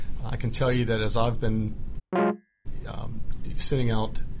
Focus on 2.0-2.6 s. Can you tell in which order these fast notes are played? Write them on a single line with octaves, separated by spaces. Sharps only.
F#3 F4 G#3